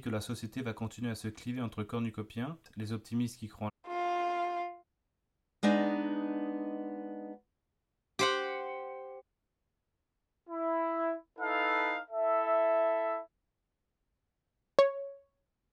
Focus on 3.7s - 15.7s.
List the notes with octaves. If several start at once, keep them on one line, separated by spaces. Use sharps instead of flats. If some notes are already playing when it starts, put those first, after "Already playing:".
F4 F5
G#3 B3 D4 D#4
G4 C5 F#5
E4
D#4 E4 A4 B4 F5
E4 A4 E5
C#5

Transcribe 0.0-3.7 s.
que la société va continuer à se cliver entre cornucopiens, les optimistes qui croient en